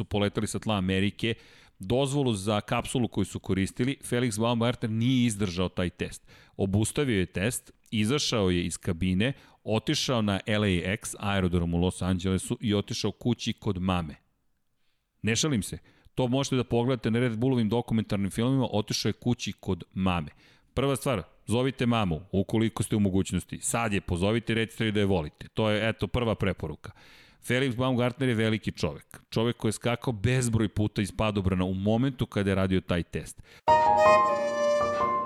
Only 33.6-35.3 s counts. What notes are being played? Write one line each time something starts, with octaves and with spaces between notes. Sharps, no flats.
D#5 A#5
G#5
D#5
C6
D#5
D5
D6
C6